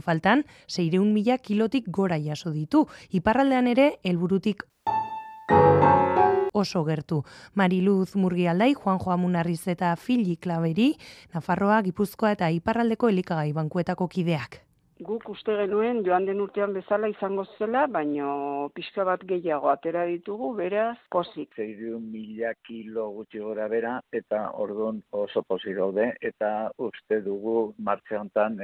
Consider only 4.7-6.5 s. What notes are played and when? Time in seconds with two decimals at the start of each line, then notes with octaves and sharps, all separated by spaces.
4.87 A5
5.49 G1 F#2 E3 G#4 A#6
5.82 F#2 C5 A5
6.16 F#4 G4 G#5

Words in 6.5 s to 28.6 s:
oso gertu. Mariluz Murgialdai, Juan Joa Munarriz eta Fili Klaveri, Nafarroa, Gipuzkoa eta Iparraldeko elikagai bankuetako kideak guk uste genuen joan den urtean bezala izango zela, baino pixka bat gehiago atera ditugu, beraz, pozik. Zeiru mila kilo gutxi gora bera, eta orduan oso pozik daude, eta uste dugu martxe hontan